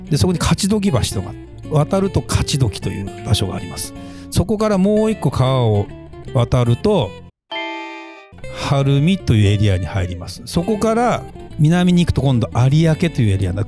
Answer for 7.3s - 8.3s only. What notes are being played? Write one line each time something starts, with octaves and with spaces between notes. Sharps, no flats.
E4 G4 D#5 A5 C7 G7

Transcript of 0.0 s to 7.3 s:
でそこに勝どき橋とか渡ると勝どきという場所がありますそこからもう一個川を渡ると